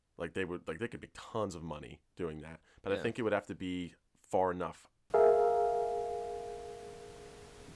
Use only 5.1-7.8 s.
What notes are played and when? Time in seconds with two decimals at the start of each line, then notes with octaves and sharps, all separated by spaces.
5.14 G#4 A#4 E5 F5